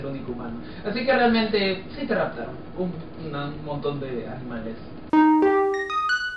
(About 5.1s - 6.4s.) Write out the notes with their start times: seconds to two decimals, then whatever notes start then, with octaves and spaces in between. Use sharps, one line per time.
5.13 D#4
5.42 G4
5.74 A#6
5.90 D#6
6.09 F#6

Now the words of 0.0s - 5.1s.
el único humano. Así que realmente sí te raptaron un, un montón de animales